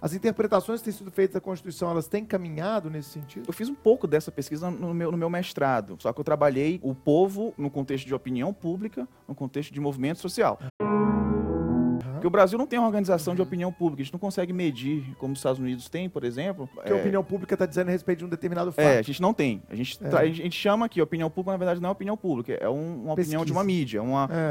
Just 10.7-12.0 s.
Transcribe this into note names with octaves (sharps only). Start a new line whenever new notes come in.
C#3 G#3
D#2
D#2
E3
B2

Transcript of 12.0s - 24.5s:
Porque o Brasil não tem uma organização de opinião pública, a gente não consegue medir, como os Estados Unidos têm, por exemplo. que a É, opinião pública está dizendo a respeito de um determinado fato. É, a gente não tem. A gente, É. tra- a gente chama que opinião pública, na verdade, não é opinião pública, é um- uma opinião de Pesquisa. uma mídia, uma, É.